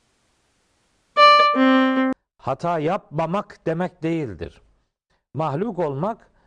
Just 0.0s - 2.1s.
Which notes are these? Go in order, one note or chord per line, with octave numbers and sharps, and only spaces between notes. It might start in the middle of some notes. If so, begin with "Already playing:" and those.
D5
C4